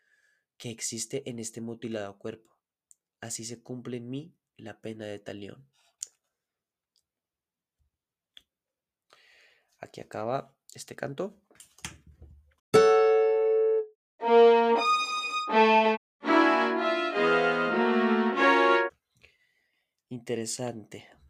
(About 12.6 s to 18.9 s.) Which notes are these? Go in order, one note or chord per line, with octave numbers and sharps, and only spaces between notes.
A4 C#5 F#5
A#3
D#6
A3
A#3 D4 E4 F#4 E5 G#5
F4 E5
E3 B3 G#4 C5 D#5 F5
A3 A#3 F#4
C#4 F4 F#4 A#4 C#5 A#5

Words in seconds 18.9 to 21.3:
Interesante,